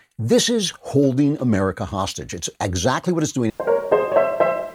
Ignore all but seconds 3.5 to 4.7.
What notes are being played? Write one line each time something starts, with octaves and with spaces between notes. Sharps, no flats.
C5
A#4 C#5
G#4 C5
C#5
C5 E5
C5 E5